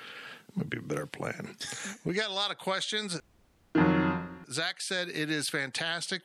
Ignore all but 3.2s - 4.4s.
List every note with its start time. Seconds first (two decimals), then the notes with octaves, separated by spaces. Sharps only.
3.75 D#3
3.78 F2
3.80 F#3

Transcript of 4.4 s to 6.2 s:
Zach said it is fantastic.